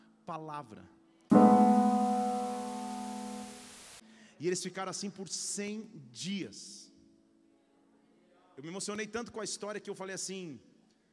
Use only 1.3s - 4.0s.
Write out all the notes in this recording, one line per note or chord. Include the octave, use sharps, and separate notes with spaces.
G#3 A3 B3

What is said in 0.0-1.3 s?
palavra.